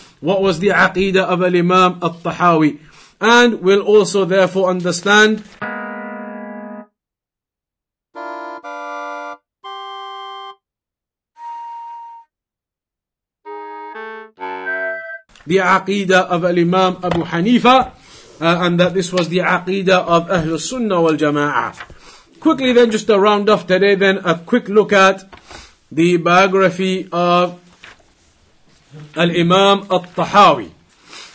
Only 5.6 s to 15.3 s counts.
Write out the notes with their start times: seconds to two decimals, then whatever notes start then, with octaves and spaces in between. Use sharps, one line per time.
5.62 G#3 A#3 B3
8.15 D4 E4 F4 A#4
8.64 D4 B4 F5 D6
9.64 G4 C6
11.37 A#5
13.45 D#4 G#4
13.94 A3
14.40 F#2 A5
14.65 E5 G6